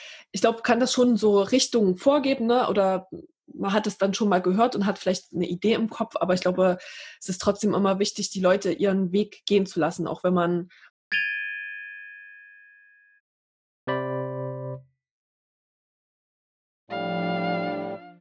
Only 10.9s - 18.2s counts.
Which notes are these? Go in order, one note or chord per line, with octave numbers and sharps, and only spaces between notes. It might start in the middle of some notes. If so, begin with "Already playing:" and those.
G#6 A6 D7 D#7 F7 G7
C3 C5 D5 B5
A2 F3 G3 D4 F5